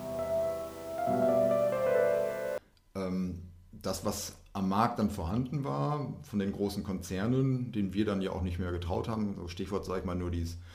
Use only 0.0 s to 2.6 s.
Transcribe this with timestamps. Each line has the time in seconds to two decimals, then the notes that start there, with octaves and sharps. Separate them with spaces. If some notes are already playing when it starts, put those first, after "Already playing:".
Already playing: E2 C3 G3 B3 E5
0.19 E5
0.98 F5
1.07 B2 G3 B3 E5
1.22 E5
1.29 D5
1.51 D5
1.72 C5
1.86 B4
1.95 A4